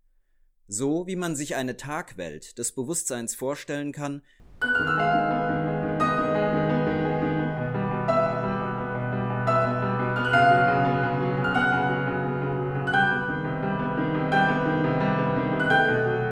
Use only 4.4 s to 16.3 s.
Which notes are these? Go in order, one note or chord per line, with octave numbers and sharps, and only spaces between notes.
B3 F#6
D#3 F6
E6
G#3 F5 F6
D#3
B3
D#3
G#3
D#3
B3 D#5 D#6
D#3
G#3
D#3
B3
D#3
G#3
D#3
B3
B2
G3
B2
B3 E5 E6
B2
G3
B2
B3
B2
G3
B2
B3 E5 E6
B2
G3
B2
B3 F6
F#6
C#3 F5 F6
F#3
C#3
B3
C#3
F#3
C#3
F6
B3 F#5 F#6
C#3
F#3
C#3
B3
C#3
F#3
C#3
F#6
G3 G5 G6
B3
D#3
C3
G3
B3
D#3
C3
G3 G5 G6
B3
D#3
C3
G3
B3
D#3
C3
F#6
A3 G5 G6
B2
F#3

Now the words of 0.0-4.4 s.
So wie man sich eine Tagwelt des Bewusstseins vorstellen kann,